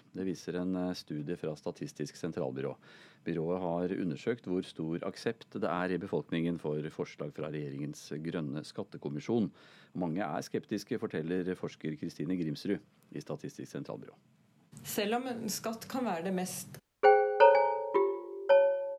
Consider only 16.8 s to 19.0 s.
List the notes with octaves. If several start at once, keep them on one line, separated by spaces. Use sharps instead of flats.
G#4 C5 G5
A4 C5 C#5 A5 A#5
G#5
F4 G4
C#5 A5